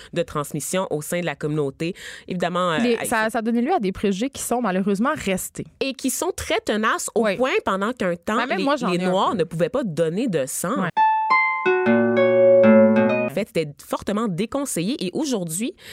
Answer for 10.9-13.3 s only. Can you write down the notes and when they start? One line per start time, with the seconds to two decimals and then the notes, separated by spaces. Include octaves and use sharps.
10.97 A5
11.30 C6
11.66 F#4
11.86 A#2
12.17 C#5
12.63 A2
12.96 B2
13.09 D#5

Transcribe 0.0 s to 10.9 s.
de transmission au sein de la communauté. Évidemment euh, Les- ça, ça a donné lieu à des préjugés qui sont malheureusement restés. et qui sont très tenaces au Oui. point pendant qu'un temps Ben, les, moi, noirs ne pouvaient pas donner de sang en